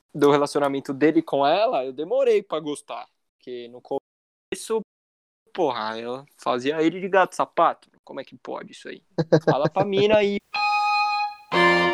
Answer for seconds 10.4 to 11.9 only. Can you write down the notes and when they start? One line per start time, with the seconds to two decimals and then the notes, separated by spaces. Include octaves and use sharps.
10.56 G#5 D#6
11.53 F2 F4 D5 A#5 C6